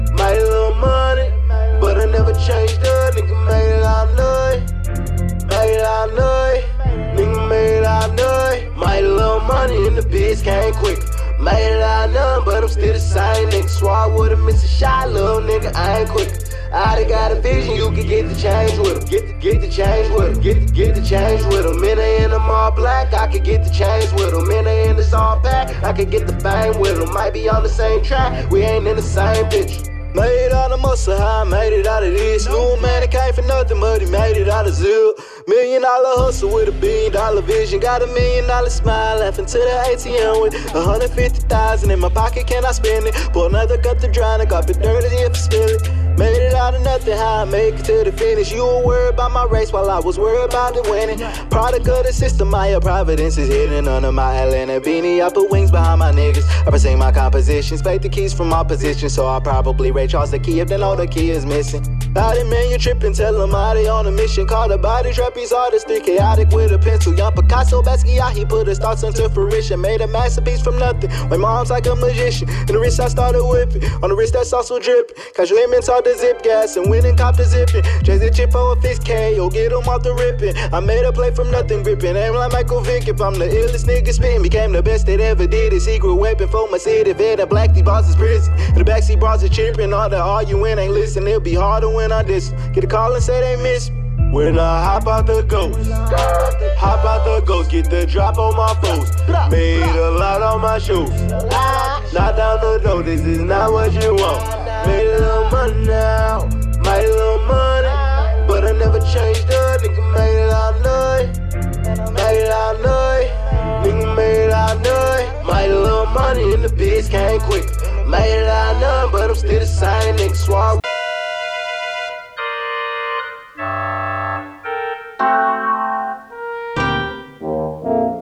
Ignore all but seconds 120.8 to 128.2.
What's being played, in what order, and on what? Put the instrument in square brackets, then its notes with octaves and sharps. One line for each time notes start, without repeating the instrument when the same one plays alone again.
[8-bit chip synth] B4 F5 [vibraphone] D#5
[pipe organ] A#4 C5 D5 C6 D#6 F#6
G2 C#5 E5 A5
A4 A#4 G5
[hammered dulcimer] A3 C4 F#4
[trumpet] A#4
[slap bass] D2 A#2 D#3 [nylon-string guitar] C4 B4 [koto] G4 G5
[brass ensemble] D#2
A#1 F2 A#3 A4 E5